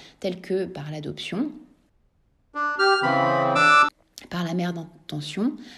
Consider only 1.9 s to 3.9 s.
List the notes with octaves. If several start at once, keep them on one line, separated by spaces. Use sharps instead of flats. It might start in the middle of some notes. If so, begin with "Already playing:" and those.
D4
G4 F6
C#3 E3 C4 B5
D4 D6 E6